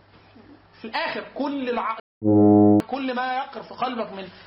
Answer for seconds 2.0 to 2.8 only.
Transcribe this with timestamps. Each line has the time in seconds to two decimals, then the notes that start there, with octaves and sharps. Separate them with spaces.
2.24 G#2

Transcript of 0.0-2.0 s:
في الآخر كل الع...